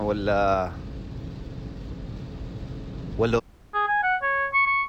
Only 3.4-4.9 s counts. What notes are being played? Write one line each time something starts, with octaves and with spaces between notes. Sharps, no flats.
G#4
G#5
F#5
C#5
C#6
C#6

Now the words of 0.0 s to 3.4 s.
ولا ولا